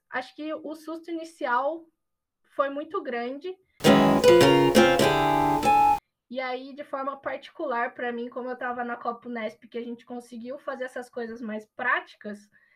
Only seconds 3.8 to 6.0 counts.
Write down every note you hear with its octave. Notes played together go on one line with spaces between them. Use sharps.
F#2 D#3 E3 G#3 C#4 E4
F3 B4
C#3 F4 A#4
C#3 C4 F4
D3 E4 G4 G#4
A4 G#5